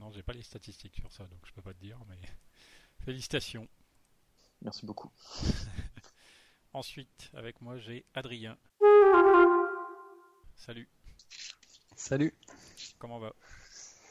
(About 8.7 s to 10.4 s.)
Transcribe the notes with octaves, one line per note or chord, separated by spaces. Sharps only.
G#4
G4
F4
G4
F4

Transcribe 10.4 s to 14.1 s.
Salut. Salut. Comment va?